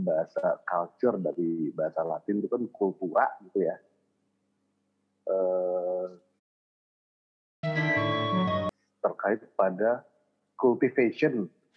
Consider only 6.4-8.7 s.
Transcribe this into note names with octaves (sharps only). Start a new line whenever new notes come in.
D#3 E5
D3 D4 E4 B6
A2 C#6
F#3
G2 D#5